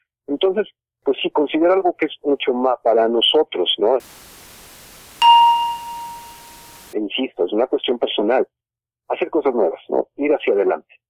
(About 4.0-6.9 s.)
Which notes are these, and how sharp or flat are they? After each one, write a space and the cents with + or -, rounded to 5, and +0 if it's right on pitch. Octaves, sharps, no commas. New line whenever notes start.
A#5 +10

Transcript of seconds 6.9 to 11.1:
Insisto, es una cuestión personal. Hacer cosas nuevas, ¿no? Ir hacia adelante.